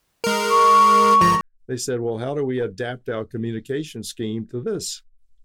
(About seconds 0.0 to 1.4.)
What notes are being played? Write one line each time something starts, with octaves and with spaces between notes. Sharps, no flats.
G#3 A#4
C#6
G1 F3 A#5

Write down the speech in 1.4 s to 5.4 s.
they said, "Well, how do we adapt our communication scheme to this?"